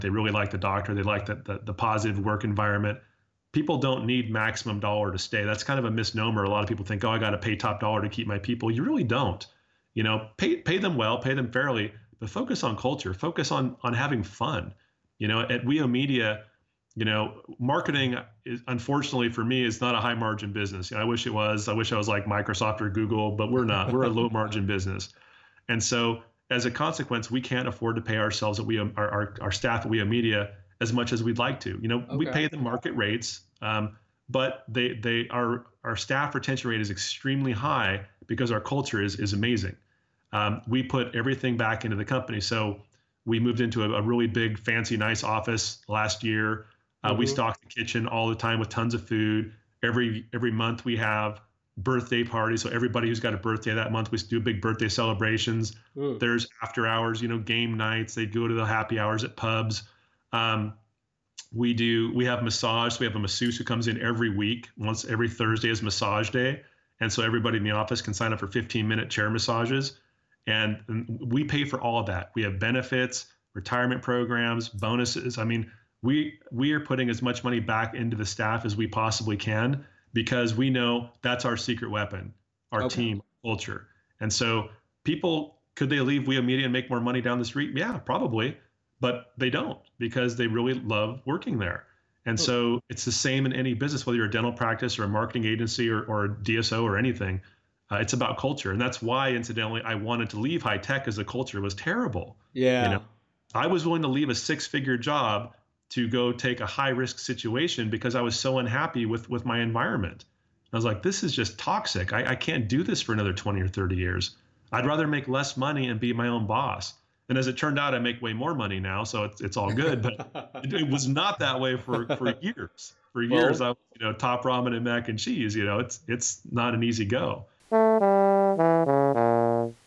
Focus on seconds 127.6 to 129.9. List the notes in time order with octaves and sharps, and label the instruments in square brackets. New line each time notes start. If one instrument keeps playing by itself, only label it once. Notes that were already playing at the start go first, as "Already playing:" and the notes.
[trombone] A3
G3
E3
C#3
A#2